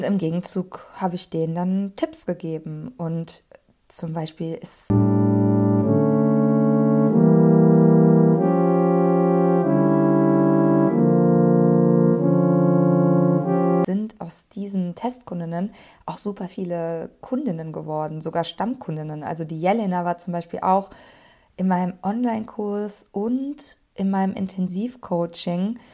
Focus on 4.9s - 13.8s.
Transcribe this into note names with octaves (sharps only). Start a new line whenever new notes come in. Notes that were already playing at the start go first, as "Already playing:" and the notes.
Already playing: A2 G3 D4
D3 A3 C#4
E3 G3 A#3
F3 C#4 G4
D3 G3 C#4 E4
D3 F3 A#3
D3 F3 C#4
F3 C#4 G4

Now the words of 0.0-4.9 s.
im Gegenzug habe ich denen dann Tipps gegeben. Und zum Beispiel, es